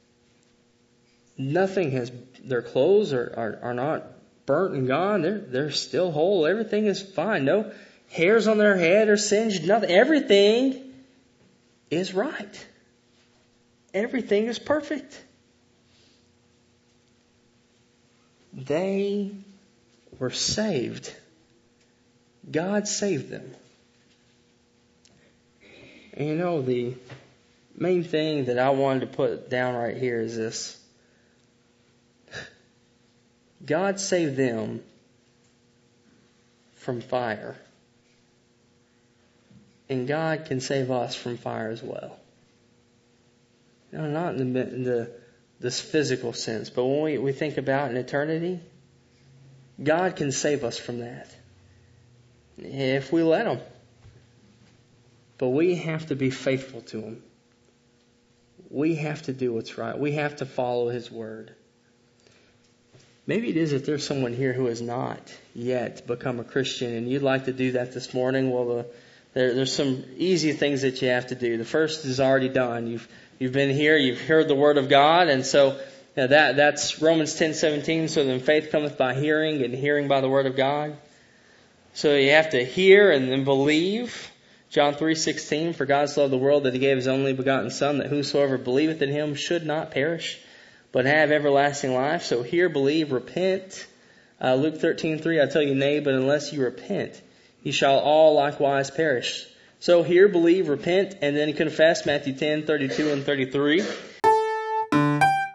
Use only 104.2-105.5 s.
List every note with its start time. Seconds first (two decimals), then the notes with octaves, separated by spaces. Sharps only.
104.24 A4
104.92 D3
105.21 G5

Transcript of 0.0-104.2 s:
Nothing has, their clothes are, are, are not burnt and gone. They're, they're still whole. Everything is fine. No hairs on their head or singed. Nothing. Everything is right. Everything is perfect. They were saved. God saved them. And you know, the main thing that I wanted to put down right here is this. God saved them from fire. And God can save us from fire as well. No, not in the, in the this physical sense, but when we, we think about an eternity, God can save us from that. If we let Him. But we have to be faithful to Him. We have to do what's right. We have to follow His Word. Maybe it is that there's someone here who has not yet become a Christian and you'd like to do that this morning. Well, the, there, there's some easy things that you have to do. The first is already done. You've, you've been here, you've heard the Word of God, and so now that, that's Romans 10:17. So then faith cometh by hearing, and hearing by the word of God. So you have to hear and then believe. John 3:16. For God so loved the world that He gave His only begotten Son, that whosoever believeth in Him should not perish, but have everlasting life. So hear, believe, repent. Uh, Luke 13:3. I tell you, nay, but unless you repent, ye shall all likewise perish. So hear, believe, repent, and then confess. Matthew 10:32 and 33. Uh,